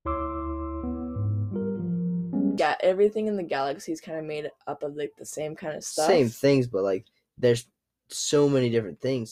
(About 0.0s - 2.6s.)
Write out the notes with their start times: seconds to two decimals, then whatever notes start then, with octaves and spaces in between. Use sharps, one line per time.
0.05 D2 E4 C#5 C6 D6 E6
0.83 B3
1.16 G#2
1.51 G3 F4 A#4
1.79 F3
2.33 G3 G#3 B3 C#4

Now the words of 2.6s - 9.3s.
ga- everything in the galaxy is kind of made up of like the same kind of stuff. same things, but like there's so many different things.